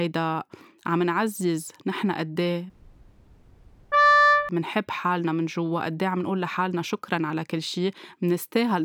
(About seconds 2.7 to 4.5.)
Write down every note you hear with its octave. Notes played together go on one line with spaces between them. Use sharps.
D5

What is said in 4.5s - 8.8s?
بنحب حالنا من جوا قد إيه عم نقول لحالنا شكرا على كل شيء بنستاهل